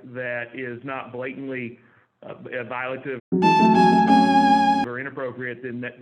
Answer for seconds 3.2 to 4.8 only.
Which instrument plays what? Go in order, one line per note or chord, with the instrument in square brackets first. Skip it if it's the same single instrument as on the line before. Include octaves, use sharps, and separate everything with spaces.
[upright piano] F#3
[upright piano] E3 G#3 [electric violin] A5
[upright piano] F#3 A3
[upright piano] F#3 A3 [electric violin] G#5
[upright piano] F#3 A3
[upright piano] A3 C#4 [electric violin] G#5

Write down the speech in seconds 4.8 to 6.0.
or inappropriate, then that,